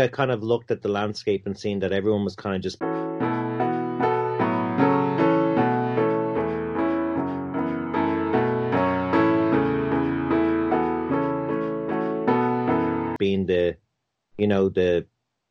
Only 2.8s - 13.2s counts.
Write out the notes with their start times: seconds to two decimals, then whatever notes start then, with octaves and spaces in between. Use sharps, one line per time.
2.81 E3 C#4 F#4 A4
3.20 B2 A3 E4 A4
3.60 E3 B3 F#4
4.00 B2 B3 F#4 A4
4.39 A2 F#3 B3
4.78 C#3 F#3 C#4 A4
5.18 E3 C#4 A4
5.57 B2 A3 F#4
5.97 E3 A3 C#4 A4
6.35 E2 E3 A3
6.75 E2 E3 C#4 E4
7.15 F#2 C#3 F#3
7.54 F#2 E3 B3
7.94 F#2 E3 A3 E4 A4
8.33 B2 A3 F#4
8.72 F#2 F#3 C#4
9.13 A2 E3 C#4 E4 A4
9.52 E2 C#3 A3
9.91 E2 C#3 E3
10.30 E2 E3 A3 E4
10.70 E2 E3 B3 F#4 A4
11.09 C#3 E3 C#4 E4 A4
11.48 E3 A3 C#4
11.88 E3 A3 C#4 F#4 A4
12.27 B2 B3 F#4 A4
12.67 F#2 E3 B3 A4